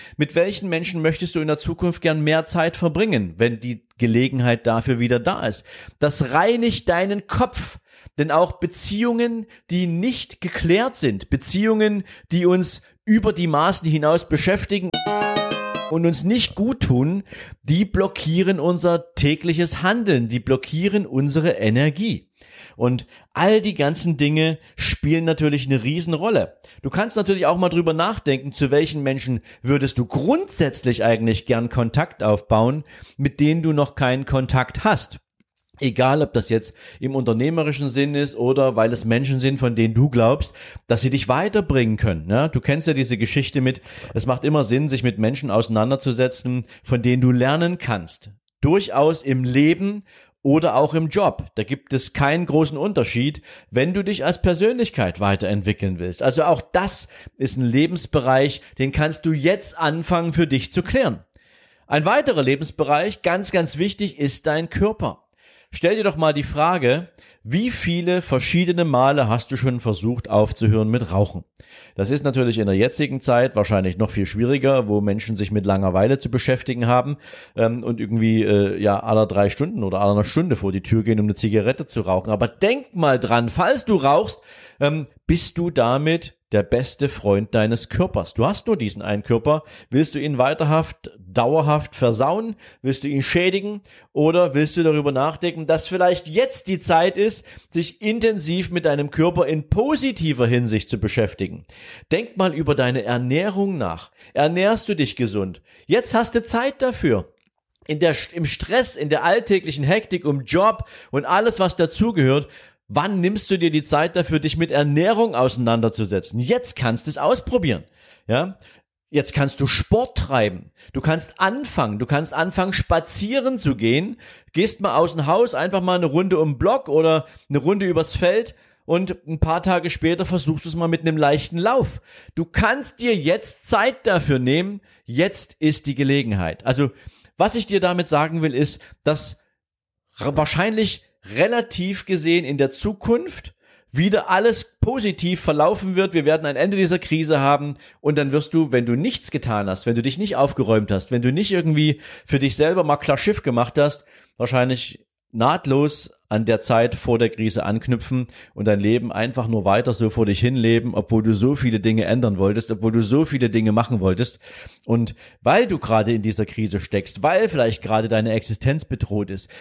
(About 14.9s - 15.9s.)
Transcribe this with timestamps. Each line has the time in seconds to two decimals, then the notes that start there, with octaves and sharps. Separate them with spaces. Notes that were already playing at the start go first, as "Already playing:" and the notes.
14.94 F#5
15.06 G#3
15.21 C#5
15.36 D#5
15.51 C5
15.75 E5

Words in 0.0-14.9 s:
mit welchen Menschen möchtest du in der Zukunft gern mehr Zeit verbringen, wenn die Gelegenheit dafür wieder da ist. Das reinigt deinen Kopf. Denn auch Beziehungen, die nicht geklärt sind, Beziehungen, die uns über die Maßen hinaus beschäftigen